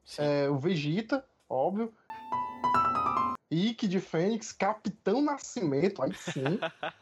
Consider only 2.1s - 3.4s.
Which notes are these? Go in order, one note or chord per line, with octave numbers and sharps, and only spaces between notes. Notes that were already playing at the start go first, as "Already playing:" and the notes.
Already playing: A5
B5
B5
E6
E6
D#6
D6
C6